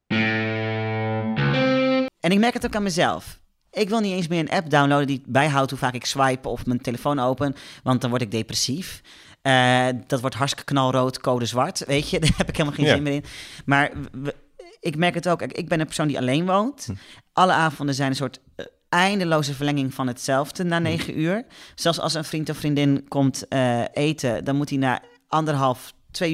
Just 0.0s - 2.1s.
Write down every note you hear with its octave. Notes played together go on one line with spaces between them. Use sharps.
A2
C#2
C4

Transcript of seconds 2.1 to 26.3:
En ik merk het ook aan mezelf. Ik wil niet eens meer een app downloaden die bijhoudt hoe vaak ik swipe of mijn telefoon open, want dan word ik depressief. Uh, dat wordt hartstikke knalrood, code zwart, weet je. Daar heb ik helemaal geen zin meer in. Maar ik merk het ook. Ik ben een persoon die alleen woont. Hm. Alle avonden zijn een soort uh, eindeloze verlenging van hetzelfde na hm. negen uur. Zelfs als een vriend of vriendin komt uh, eten, dan moet hij na anderhalf, twee